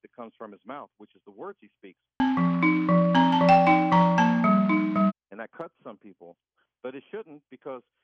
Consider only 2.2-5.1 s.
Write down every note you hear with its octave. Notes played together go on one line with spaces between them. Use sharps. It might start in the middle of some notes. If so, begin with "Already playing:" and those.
Already playing: C4 A5
F3
D#4
F3
C4 A#5
A5
F3
G5
D#4 G5
F3 A#5
A#3 A5
G3
D#4
G3